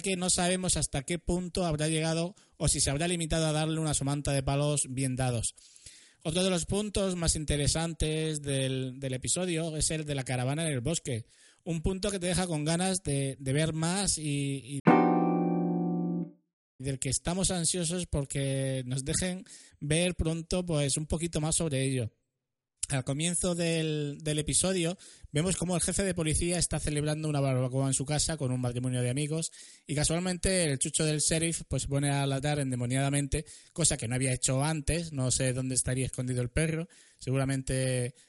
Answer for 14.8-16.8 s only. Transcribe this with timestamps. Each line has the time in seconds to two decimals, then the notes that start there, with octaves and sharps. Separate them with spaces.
14.87 F3 B3 D4 D#4 F#4 G4